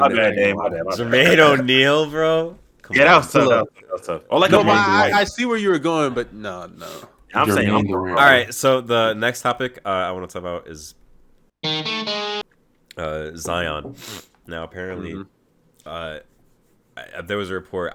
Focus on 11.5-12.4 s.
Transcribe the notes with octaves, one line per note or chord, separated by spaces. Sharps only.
D#3
A3
G#3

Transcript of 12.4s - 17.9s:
uh, Zion. Now, apparently, Mhm. uh, I, there was a report.